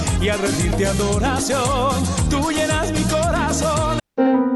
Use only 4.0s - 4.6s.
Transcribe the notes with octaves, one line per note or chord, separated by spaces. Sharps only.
A#3 C4 A#4
B3 B4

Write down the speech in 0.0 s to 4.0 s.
y al rendirte adoración, tú llenas mi corazón.